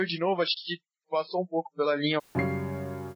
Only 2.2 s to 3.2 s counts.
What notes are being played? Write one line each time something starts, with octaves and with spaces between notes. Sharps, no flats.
F#2 C#3 G3 C#5 C7